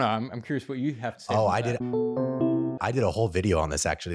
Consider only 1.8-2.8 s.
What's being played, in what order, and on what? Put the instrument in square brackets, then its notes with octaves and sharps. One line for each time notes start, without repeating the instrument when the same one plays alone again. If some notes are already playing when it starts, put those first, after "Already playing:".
Already playing: [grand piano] B2
[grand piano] B2 [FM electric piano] A4
[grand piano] C3 [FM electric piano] C5
[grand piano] C3 [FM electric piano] E4